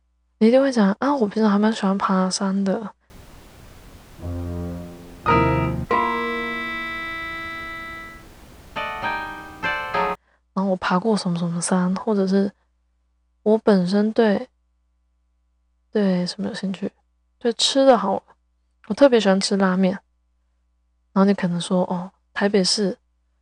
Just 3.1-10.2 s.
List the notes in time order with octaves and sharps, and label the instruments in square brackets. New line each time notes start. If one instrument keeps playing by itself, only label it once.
[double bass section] F2
[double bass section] D#2 C3 F3 [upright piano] E4 A#4 D#6
[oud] A#3 [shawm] E4 [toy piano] F4 A#4 [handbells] C6
[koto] A3 D5 D#5 F#5
G3 D#4 G5 G#5
A4 C5 D5 F#5
F3 F#3 A3 D#4 G#4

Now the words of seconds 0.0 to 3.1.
你一定会讲：“啊，我平常还蛮喜欢爬山的，